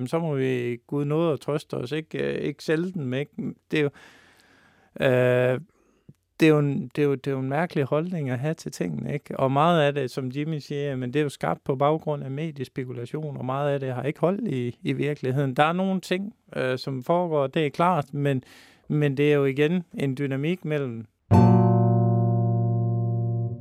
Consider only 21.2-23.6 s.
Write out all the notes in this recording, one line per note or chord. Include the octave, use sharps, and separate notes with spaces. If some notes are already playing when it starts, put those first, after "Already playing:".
A#2 F#3 B4 A5